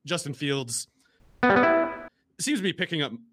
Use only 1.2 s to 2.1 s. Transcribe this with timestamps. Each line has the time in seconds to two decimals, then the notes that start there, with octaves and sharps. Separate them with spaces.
1.43 B3
1.50 G3
1.56 B3
1.63 E4